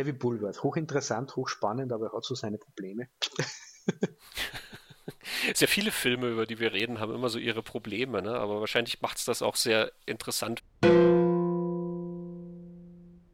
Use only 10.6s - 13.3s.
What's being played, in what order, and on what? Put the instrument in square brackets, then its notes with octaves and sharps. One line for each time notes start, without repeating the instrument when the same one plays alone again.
[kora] F3 B4 C5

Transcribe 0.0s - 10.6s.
ja wie Bulwark. Hochinteressant, hochspannend, aber er hat so seine Probleme. sehr viele Filme, über die wir reden, haben immer so ihre Probleme, ne? aber wahrscheinlich macht es das auch sehr interessant